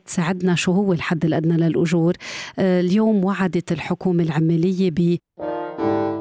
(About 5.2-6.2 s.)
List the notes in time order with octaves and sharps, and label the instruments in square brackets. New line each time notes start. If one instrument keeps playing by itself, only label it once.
[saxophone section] D#3 [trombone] F3 [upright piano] D5
[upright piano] G#2 E4 [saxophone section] D3 [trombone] G4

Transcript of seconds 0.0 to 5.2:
تساعدنا شو هو الحد الأدنى للأجور. آه، اليوم وعدت الحكومة العمالية